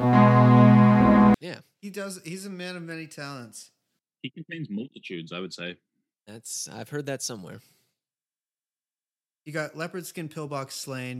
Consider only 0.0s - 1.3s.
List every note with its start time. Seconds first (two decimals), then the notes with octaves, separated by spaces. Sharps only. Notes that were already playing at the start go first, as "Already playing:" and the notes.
Already playing: B2
0.13 G#3
0.56 G#3
0.99 C2